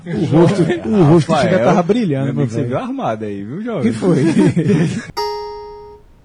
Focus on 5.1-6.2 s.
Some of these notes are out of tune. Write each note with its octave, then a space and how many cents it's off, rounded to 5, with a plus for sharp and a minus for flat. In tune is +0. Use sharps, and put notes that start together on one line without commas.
G#4 +5 A#5 +0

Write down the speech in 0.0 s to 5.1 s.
O rosto, o rosto Rafael, tava brilhando, meu amigo, Você viu armado aí, viu, O jovem? que foi?